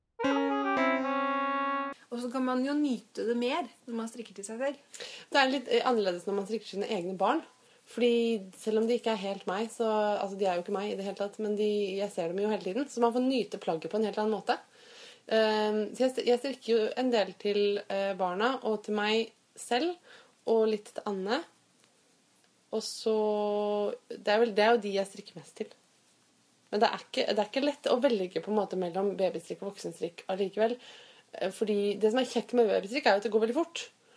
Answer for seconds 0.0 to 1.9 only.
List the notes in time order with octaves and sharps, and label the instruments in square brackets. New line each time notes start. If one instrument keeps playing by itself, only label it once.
[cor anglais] A#4
[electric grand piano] C#4 [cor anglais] C5
[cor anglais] G#4
A#4
G#4
G4
[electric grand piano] C4 [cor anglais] E4
[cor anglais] C#4